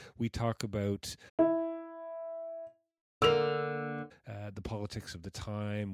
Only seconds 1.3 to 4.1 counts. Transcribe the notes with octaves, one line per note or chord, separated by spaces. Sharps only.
E4
D3 A#3 E6 F7